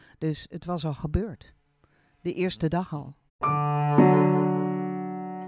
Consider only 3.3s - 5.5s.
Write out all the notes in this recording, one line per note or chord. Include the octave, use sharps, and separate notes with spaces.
D3 D6
F#3 D4